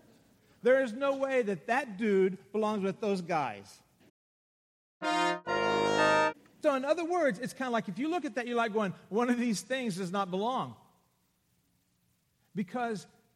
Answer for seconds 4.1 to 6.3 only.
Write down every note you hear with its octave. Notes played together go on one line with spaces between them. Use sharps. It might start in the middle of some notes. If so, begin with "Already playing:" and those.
F3 D#4 F4
G#1 D#2 F4 A#4 A#5
D#4 A5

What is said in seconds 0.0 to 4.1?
there is no way that that dude belongs with those guys